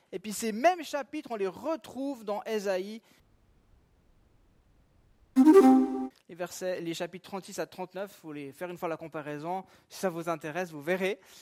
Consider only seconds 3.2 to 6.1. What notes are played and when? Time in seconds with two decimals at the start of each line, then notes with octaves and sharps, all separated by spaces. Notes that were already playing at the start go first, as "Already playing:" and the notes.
5.36 C4
5.45 D#4
5.53 G4
5.62 C4